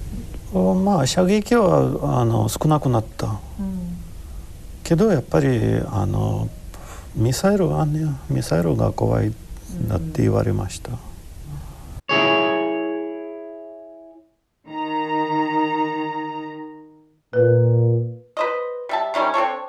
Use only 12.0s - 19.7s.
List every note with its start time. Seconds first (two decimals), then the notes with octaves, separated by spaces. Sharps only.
12.09 E4 G#4 C#5
14.67 D#3 A#5
17.33 A#2 B4
18.37 B4 C5 D#5
18.89 G3 E5 A5
19.14 C3 D#3 G3 C#4
19.34 C4 D4 A4 C#5